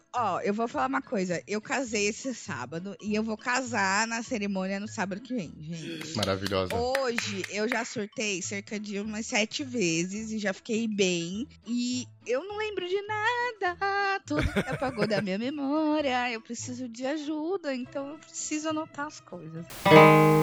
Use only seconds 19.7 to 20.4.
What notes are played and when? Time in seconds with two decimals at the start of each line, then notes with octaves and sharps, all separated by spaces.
19.85 G3
19.91 D#3
19.96 G#3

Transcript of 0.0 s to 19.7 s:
Ó, eu vou falar uma coisa. Eu casei esse sábado e eu vou casar na cerimônia no sábado que vem, gente. Maravilhosa. Hoje eu já surtei cerca de umas sete vezes e já fiquei bem. E eu não lembro de nada. Tudo se apagou da minha memória. Eu preciso de ajuda, então eu preciso anotar as coisas.